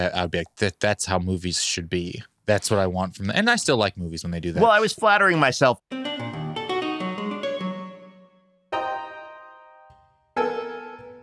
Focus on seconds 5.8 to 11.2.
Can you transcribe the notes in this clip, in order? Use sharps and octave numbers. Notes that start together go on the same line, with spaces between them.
C4
D4
A#2
D#2
A4
F#4
D#4
F#3
G#3
D4
C#5
F#3
C5 D#5 G5 A#5
B3 A4 A#4 G#5 A5 E6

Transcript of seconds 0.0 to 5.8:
have. I'd be like, that, "That's how movies should be. That's what I want from them." And I still like movies when they do that. well i was flattering myself